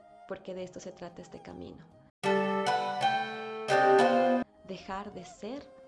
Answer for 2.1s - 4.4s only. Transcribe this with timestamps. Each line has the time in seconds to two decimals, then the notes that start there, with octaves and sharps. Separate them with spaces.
2.24 G3 A4
2.66 B4 F#5
3.01 A3 G5
3.68 C4 D4 G4 D#5
3.98 B3 F4 C5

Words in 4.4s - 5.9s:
dejar de ser